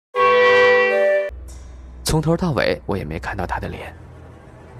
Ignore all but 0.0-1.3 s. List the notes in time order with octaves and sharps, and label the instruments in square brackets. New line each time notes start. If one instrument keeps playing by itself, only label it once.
[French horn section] A3 G4 [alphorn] B4 [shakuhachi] C#6
[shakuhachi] D5